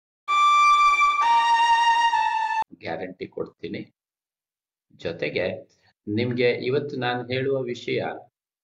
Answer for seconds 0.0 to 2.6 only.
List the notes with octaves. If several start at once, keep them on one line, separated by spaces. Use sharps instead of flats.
D6
A#5
A5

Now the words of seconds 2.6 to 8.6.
ಗ್ಯಾರಂಟಿ ಕೊಡ್ತೀನಿ. ಜೊತೆಗೆ ನಿಮ್ಗೆ ಇವತ್ತು ನಾನು ಹೇಳುವ ವಿಷಯ